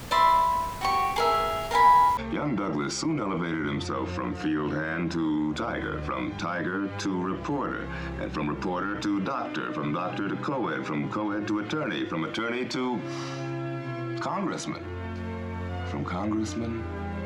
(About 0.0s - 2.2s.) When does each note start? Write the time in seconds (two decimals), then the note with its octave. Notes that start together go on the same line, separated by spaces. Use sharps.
0.11 D5 E5 B5 C6
0.81 F#4 G4 C#6
1.16 G#4 A#4 E5
1.71 A#4 F5 G#5 B5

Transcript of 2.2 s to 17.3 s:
young Douglas soon elevated himself from field hand to tiger, from tiger to reporter, and from reporter to doctor, from doctor to co-ed, from co-ed to attorney, from attorney to congressman, from congressman